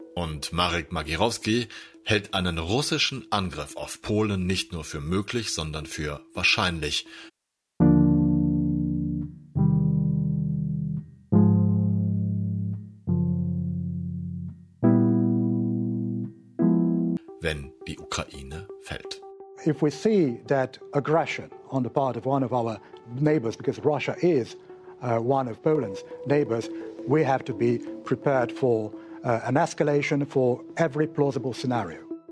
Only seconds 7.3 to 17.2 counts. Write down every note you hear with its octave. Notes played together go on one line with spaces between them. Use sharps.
D#2 D3 F3 A#3 D4
E2 C3 D#3 G3
G#2 F3 G#3
F#2 C#3 F3
A#2 G3 B3 E4
F3 G#3 B3 E4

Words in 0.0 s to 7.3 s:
Und Marek Magierowski hält einen russischen Angriff auf Polen nicht nur für möglich, sondern für wahrscheinlich,